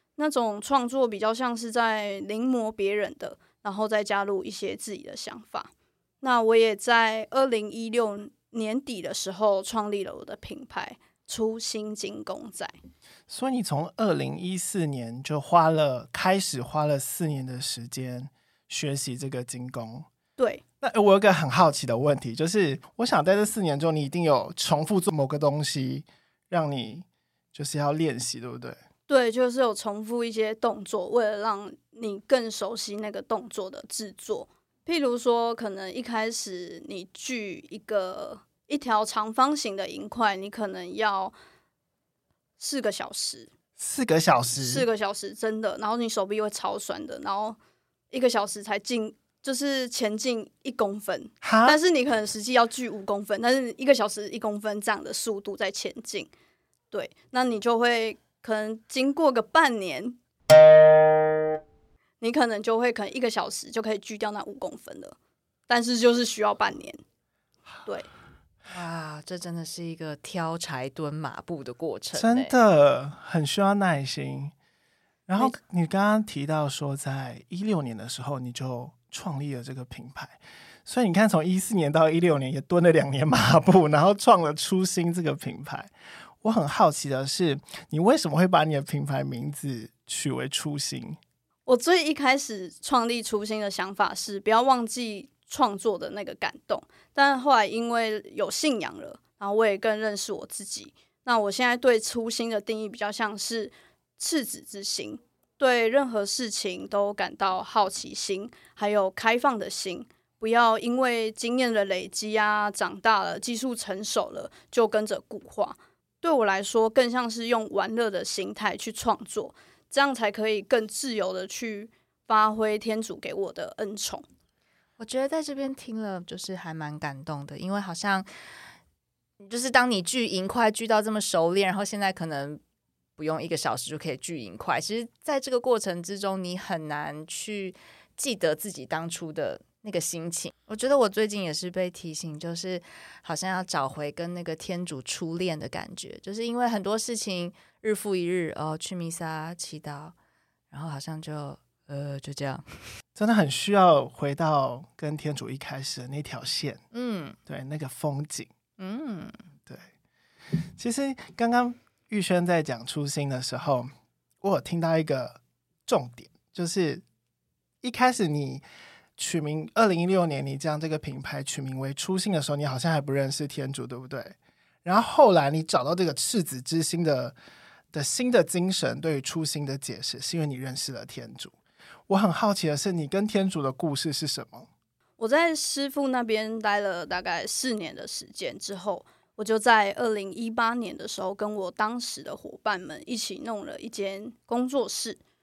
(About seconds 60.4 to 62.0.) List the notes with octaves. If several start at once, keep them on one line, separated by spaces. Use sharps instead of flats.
D#3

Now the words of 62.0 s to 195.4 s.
你可能就会可能一个小时就可以锯掉那五公分了，但是就是需要半年，对，哇，这真的是一个挑柴蹲马步的过程，真的很需要耐心。然后你刚刚提到说，在一六年的时候你就创立了这个品牌。所以你看，从一四年到一六年，也蹲了两年马步， 然后创了初心这个品牌。我很好奇的是，你为什么会把你的品牌名字取为初心？我最一开始创立初心的想法是不要忘记创作的那个感动，但后来因为有信仰了，然后我也更认识我自己。那我现在对初心的定义比较像是赤子之心，对任何事情都感到好奇心，还有开放的心。不要因为经验的累积啊，长大了，技术成熟了，就跟着固化。对我来说，更像是用玩乐的心态去创作，这样才可以更自由的去发挥天主给我的恩宠。我觉得在这边听了，就是还蛮感动的，因为好像就是当你聚银块聚到这么熟练，然后现在可能不用一个小时就可以聚盈快。其实，在这个过程之中，你很难去记得自己当初的。那个心情。我觉得我最近也是被提醒，就是好像要找回跟那个天主初恋的感觉，就是因为很多事情日复一日哦，去弥撒祈祷，然后好像就呃就这样，真的很需要回到跟天主一开始的那条线，嗯，对，那个风景，嗯，对。其实刚刚玉轩在讲初心的时候，我有听到一个重点，就是一开始你。取名二零一六年，你将这个品牌取名为初心的时候，你好像还不认识天主，对不对？然后后来你找到这个赤子之心的的新的精神，对于初心的解释，是因为你认识了天主。我很好奇的是，你跟天主的故事是什么？我在师傅那边待了大概四年的时间之后，我就在二零一八年的时候，跟我当时的伙伴们一起弄了一间工作室。